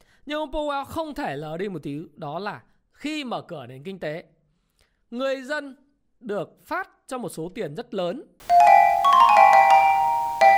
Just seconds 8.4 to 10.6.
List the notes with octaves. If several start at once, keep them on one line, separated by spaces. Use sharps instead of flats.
F5
G#5
E5 G5
C#6
C6
A#5
G#5
E5 G5
E5 G5
G5 A#5
E5 G5